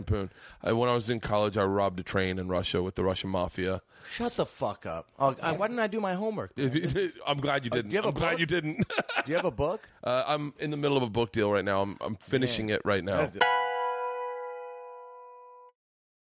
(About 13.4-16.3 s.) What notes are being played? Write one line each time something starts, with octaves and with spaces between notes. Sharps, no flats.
B4 F5 F#5 G#5 B5